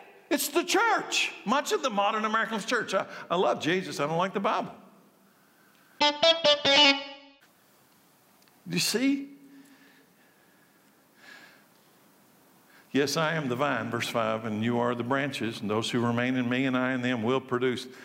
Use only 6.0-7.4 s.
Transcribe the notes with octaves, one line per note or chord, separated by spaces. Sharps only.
D4
E4
D4
C#4
D4
C#4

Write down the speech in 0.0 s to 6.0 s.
It's the church. Much of the modern American church. I, I love Jesus, I don't like the Bible.